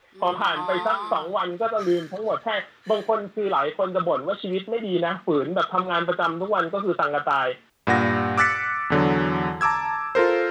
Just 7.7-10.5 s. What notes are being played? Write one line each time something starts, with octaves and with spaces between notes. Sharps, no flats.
G2 A#2 F#5 A#6
D6 E6 F#6 A6 B6 C#7
E2 D3 F#3
A5 A#5 D6 E6 G#6
F4 A4 A#4 C5